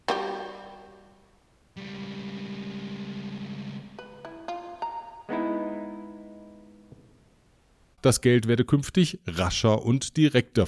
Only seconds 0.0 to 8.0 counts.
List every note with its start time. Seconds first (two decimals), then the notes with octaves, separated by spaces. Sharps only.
0.08 G3 F#4 G4
1.78 C#2 G3
3.99 B4
4.25 E4
4.48 F4
4.82 A#5
5.29 G#3 B3 D#4 E4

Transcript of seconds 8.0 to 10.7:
das Geld werde künftig rascher und direkter